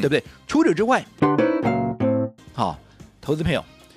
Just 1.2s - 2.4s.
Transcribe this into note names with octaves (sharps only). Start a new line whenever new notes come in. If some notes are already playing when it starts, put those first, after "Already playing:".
D3 D4 G4 B4 F#5 C6
C#4 D#4 E4 B4 C5 D5
C#2 A#2 F#3 F#4 E5 F5
A2 C4